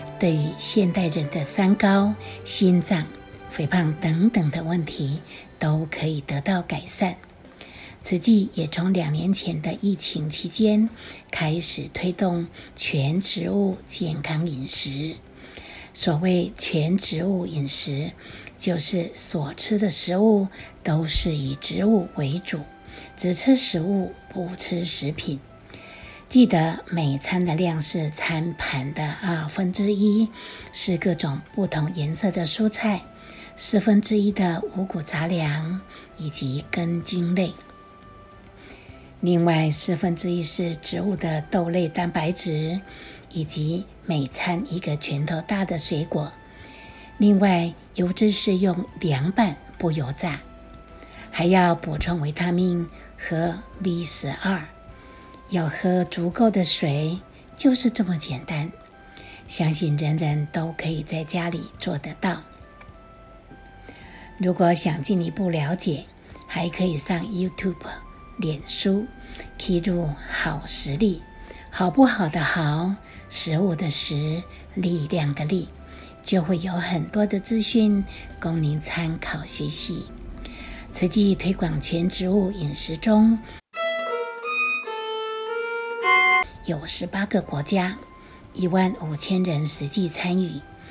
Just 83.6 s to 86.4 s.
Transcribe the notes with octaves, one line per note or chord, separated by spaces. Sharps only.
E5
A#4
D#6
A4
A#4
F#4 C6